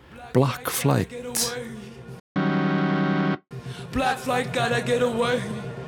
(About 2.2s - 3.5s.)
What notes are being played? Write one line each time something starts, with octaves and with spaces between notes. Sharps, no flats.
D#3 F#3 G3 C#4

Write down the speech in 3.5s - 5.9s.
Black flight gotta get away.